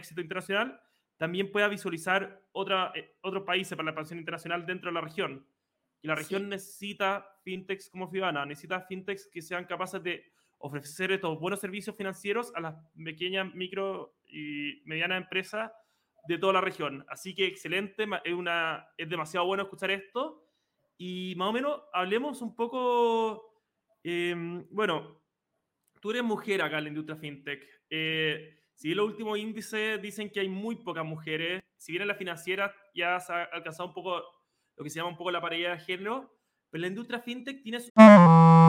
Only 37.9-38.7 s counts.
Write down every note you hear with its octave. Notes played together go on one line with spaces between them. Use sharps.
A3
G#3
F3
E3